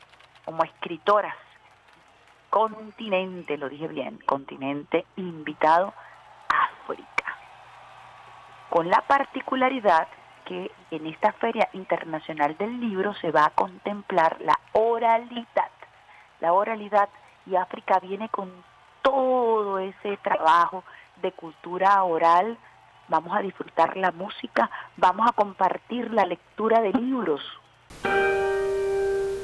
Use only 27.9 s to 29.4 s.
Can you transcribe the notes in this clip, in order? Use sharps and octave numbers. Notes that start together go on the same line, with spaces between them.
G4 A#4 D5 D#5 G5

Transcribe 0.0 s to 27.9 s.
como escritoras. Continente, lo dije bien, continente invitado África. Con la particularidad que en esta Feria Internacional del Libro se va a contemplar la oralidad. La oralidad y África viene con todo ese trabajo de cultura oral. Vamos a disfrutar la música, vamos a compartir la lectura de libros.